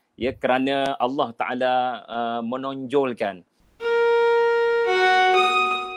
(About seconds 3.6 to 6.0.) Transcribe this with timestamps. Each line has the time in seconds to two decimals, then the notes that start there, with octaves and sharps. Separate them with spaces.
3.81 A#4
4.86 F#4
5.35 D#6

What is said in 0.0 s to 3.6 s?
Ya kerana Allah Taala uh, menonjolkan